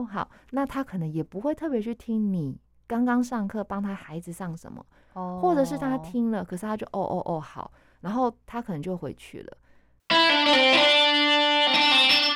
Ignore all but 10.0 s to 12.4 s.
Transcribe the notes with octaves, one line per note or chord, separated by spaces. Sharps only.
E4
D4
D4
C4
E4
D4
C4
D4
C4
D4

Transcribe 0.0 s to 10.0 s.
好，那他可能也不会特别去听你刚刚上课帮他孩子上什么，哦，或者是他听了，可是他就哦哦哦好，然后他可能就回去了。